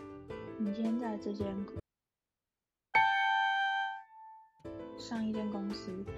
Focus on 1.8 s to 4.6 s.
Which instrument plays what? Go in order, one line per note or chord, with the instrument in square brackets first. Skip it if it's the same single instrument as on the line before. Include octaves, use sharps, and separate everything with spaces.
[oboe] G5 [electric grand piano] A5 C#7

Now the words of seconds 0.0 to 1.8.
你今天在这间